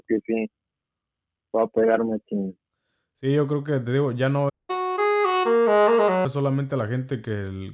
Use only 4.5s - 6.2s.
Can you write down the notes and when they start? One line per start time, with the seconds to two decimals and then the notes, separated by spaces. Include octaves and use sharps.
4.69 F#4
4.98 G#4
5.25 F#4
5.46 A#3
5.67 G#3
5.88 A#3
5.99 G#3
6.08 F#3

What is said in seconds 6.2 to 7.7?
es solamente la gente que,